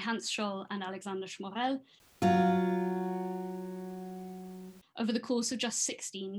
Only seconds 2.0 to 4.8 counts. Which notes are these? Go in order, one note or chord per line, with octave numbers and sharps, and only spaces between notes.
F#3 F4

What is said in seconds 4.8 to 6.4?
over the course of just 16